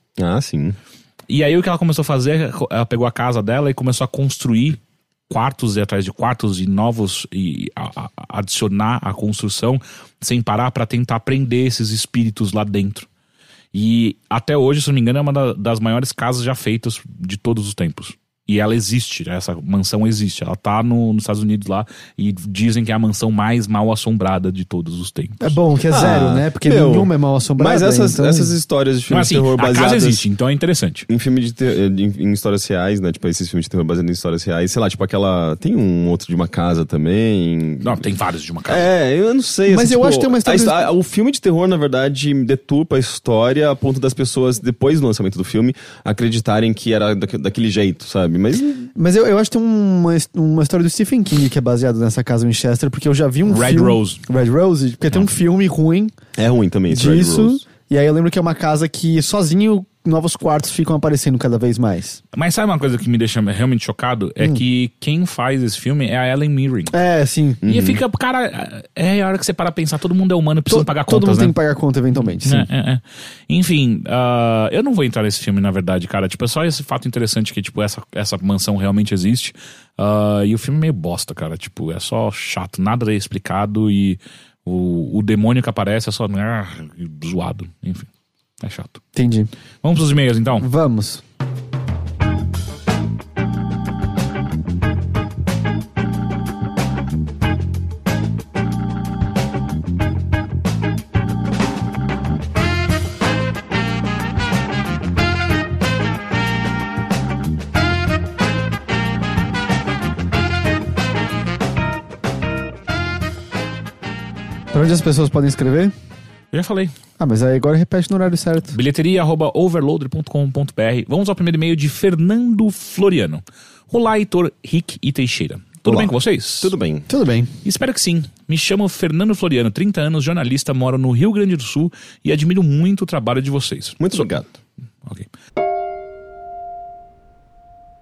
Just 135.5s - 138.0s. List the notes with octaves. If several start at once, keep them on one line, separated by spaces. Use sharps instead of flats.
G4 D#5 F5 C#7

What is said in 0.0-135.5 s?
Ah, sim. E aí, o que ela começou a fazer, ela pegou a casa dela e começou a construir quartos e atrás de quartos e novos e a- a- adicionar a construção sem parar pra tentar prender esses espíritos lá dentro. E até hoje, se não me engano, é uma da- das maiores casas já feitas de todos os tempos. E ela existe, essa mansão existe. Ela tá no- nos Estados Unidos lá e dizem que é a mansão mais mal assombrada de todos os tempos. É bom que é Ah, zero, né? Porque meu, nenhuma é mal assombrada. Mas essas, então... essas histórias de filmes assim, de terror a casa baseadas existe, então é interessante. em filme de ter- em, em histórias reais, né? Tipo, esses filmes de terror baseados em histórias reais. Sei lá, tipo aquela... Tem um outro de uma casa também. Não, tem vários de uma casa. É, eu não sei. Mas assim, eu tipo, acho que tem uma história- a histó- o filme de terror, na verdade, deturpa a história a ponto das pessoas, depois do lançamento do filme, acreditarem que era daque- daquele jeito, sabe? Mas Mas eu, eu acho que tem uma, uma história do Stephen King que é baseada nessa casa Winchester, porque eu já vi um Red filme... Rose. Red Rose, porque tem um filme ruim é ruim também esse Red disso. Rose. E aí eu lembro que é uma casa que sozinho novos quartos ficam aparecendo cada vez mais. Mas sabe uma coisa que me deixa realmente chocado? Hum. É que quem faz esse filme é a Ellen Mirren. É, sim. E fica, cara, é a hora que você para pensar, todo mundo é humano, precisa To- pagar Todo contas, mundo né? tem que pagar conta eventualmente, sim. É, é, é. Enfim, ah, eu não vou entrar nesse filme, na verdade, cara. Tipo, é só esse fato interessante que, tipo, essa, essa mansão realmente existe. Ah, e o filme é meio bosta, cara. Tipo, é só chato, nada é explicado e o, o demônio que aparece é só ah, zoado. Enfim, é chato. Entendi. Vamos pros e-mails, então? Vamos. Pra onde as pessoas podem escrever? Eu já falei. Ah, mas aí agora repete no horário certo. Bilheteria arroba overloader.com.br. Vamos ao primeiro e-mail de Fernando Floriano. Olá, Heitor, Rick e Teixeira. Tudo Olá. bem com vocês? Tudo bem. Tudo bem. Espero que sim. Me chamo Fernando Floriano, 30 anos, jornalista, moro no Rio Grande do Sul e admiro muito o trabalho de vocês. Muito obrigado. Ok.